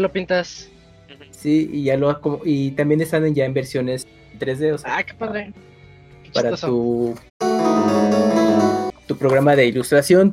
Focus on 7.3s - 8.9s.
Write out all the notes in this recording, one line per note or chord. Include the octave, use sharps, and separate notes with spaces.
A3 F#4
E3
D#4
G#2
C#4
G#2
A3 C#4
E3
E4
G#2
F#4